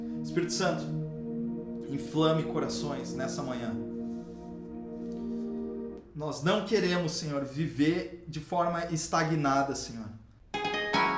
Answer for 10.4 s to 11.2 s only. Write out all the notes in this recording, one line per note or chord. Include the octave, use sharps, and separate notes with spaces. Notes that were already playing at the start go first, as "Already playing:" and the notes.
G#4
G#4
D#5
F#3 C#4 E4 G#5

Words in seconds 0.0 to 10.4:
Espírito Santo, inflame corações nessa manhã. Nós não queremos, Senhor, viver de forma estagnada, Senhor.